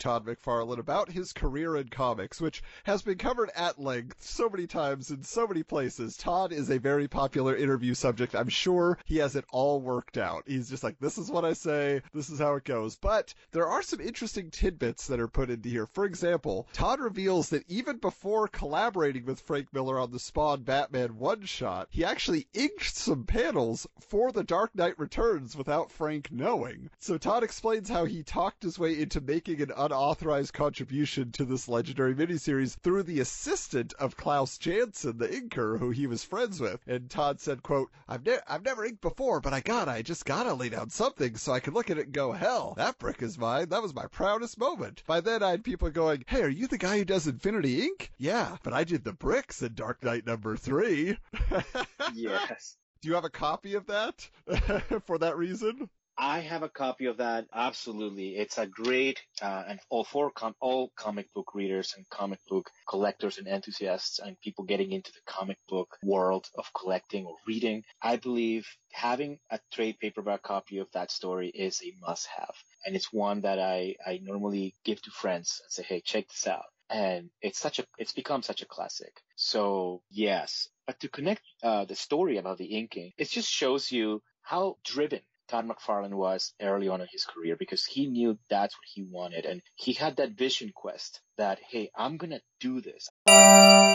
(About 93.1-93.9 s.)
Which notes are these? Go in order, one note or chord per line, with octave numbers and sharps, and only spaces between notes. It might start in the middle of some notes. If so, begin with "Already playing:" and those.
G3 E5 D7 F7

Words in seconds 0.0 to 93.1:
Todd McFarlane about his career in comics, which has been covered at length so many times in so many places. Todd is a very popular interview subject. I'm sure he has it all worked out. He's just like, this is what I say, this is how it goes. But there are some interesting tidbits that are put into here. For example, Todd reveals that even before collaborating with Frank Miller on the Spawn Batman one shot, he actually inked some panels for the Dark Knight Returns without Frank knowing. So Todd explains how he talked his way into making an unauthorized contribution to this legendary miniseries through the assistant of Klaus Janson, the inker, who he was friends with. And Todd said, quote, I've, ne- I've never inked before, but I gotta, I just gotta lay down something so I can look at it and go, hell, that brick is mine. That was my proudest moment. By then I had people going, hey, are you the guy who does Infinity Inc.? Yeah, but I did the bricks in Dark Knight number three. yes. Do you have a copy of that for that reason? I have a copy of that. Absolutely, it's a great uh, and all for com- all comic book readers and comic book collectors and enthusiasts and people getting into the comic book world of collecting or reading. I believe having a trade paperback copy of that story is a must-have, and it's one that I I normally give to friends and say, hey, check this out. And it's such a it's become such a classic. So yes, but to connect uh, the story about the inking, it just shows you how driven Todd McFarlane was early on in his career because he knew that's what he wanted. And he had that vision quest that, hey, I'm going to do this.